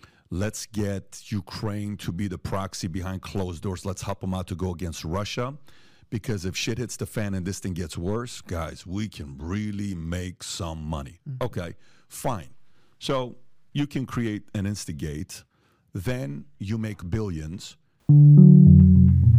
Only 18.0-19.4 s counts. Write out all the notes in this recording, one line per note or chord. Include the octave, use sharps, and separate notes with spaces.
D3
F#3
F2
C3
A#2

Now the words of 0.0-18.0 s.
Let's get Ukraine to be the proxy behind closed doors. Let's help them out to go against Russia. Because if shit hits the fan and this thing gets worse, guys, we can really make some money. Mm-hmm. Okay, fine. So you can create and instigate, then you make billions.